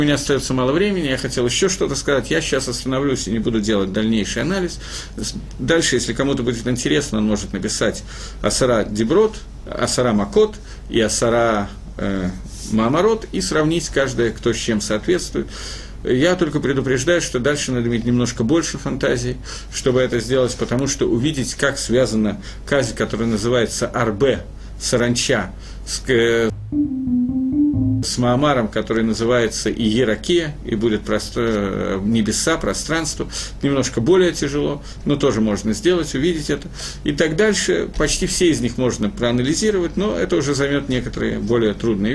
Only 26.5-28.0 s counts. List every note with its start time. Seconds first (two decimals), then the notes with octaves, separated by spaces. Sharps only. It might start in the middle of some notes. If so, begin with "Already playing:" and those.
Already playing: A1 G#2
26.72 D4
26.85 C4
27.07 B3
27.29 C4
27.52 D4
27.73 A1 A2 C4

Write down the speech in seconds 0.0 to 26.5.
у меня остается мало времени, я хотел еще что-то сказать. Я сейчас остановлюсь и не буду делать дальнейший анализ. Дальше, если кому-то будет интересно, он может написать Асара Деброд, Асара Макот и Асара э, Маамарот и сравнить каждое, кто с чем соответствует. Я только предупреждаю, что дальше надо иметь немножко больше фантазии, чтобы это сделать, потому что увидеть, как связана казнь, которая называется Арбе, саранча, с, э,